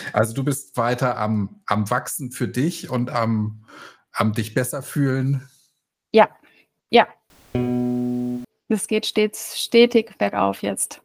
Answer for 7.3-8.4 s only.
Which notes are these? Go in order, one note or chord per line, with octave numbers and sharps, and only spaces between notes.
B2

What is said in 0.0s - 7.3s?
Also du bist weiter am, am Wachsen für dich und am, am dich besser fühlen. Ja, ja,